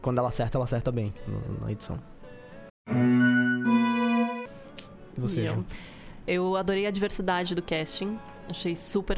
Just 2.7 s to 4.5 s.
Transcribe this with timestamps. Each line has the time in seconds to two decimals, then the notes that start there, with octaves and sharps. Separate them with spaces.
2.87 B2
3.20 F#6
3.65 A#3 B4